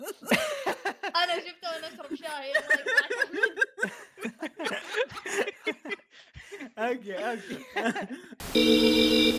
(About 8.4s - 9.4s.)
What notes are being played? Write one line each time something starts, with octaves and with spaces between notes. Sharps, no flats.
A#3 D#4 A4 B4